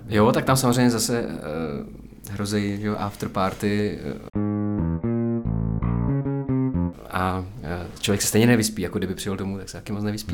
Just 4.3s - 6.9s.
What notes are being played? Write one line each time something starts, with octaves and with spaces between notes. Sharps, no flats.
G#2
E2
A#2
A1
A#1
C#3
C#3
C3
F2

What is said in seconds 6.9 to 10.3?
a eh, člověk se stejně nevyspí, jako kdyby přijel domů, tak se taky moc nevyspí,